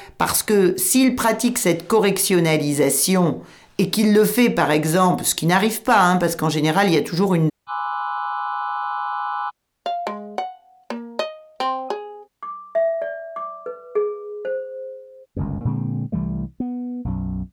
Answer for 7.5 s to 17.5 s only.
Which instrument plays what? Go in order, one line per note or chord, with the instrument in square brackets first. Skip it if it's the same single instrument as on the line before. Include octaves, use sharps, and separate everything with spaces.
[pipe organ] G#5 B5 C6 D6 E6 F#6
[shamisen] F5
G#3
F#5
A#3
D#5
C4
G#4
[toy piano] D6
E5
D5
D6
B4
G#4
C5
[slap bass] G1 C#2 F#2
A#2 D3 G#3 C4
C2 E3 G3 A3
B3
B1 F#2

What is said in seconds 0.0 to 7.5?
parce que s'il pratique cette correctionnalisation et qu'il le fait par exemple, ce qui n'arrive pas, hein, parce qu'en général il y a toujours une